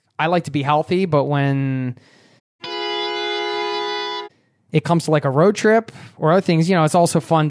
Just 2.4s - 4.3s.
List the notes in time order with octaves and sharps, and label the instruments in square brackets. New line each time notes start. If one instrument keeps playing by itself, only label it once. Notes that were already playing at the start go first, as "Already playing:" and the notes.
[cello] F4 G#4 [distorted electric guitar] B4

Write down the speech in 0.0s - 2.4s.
I like to be healthy, but when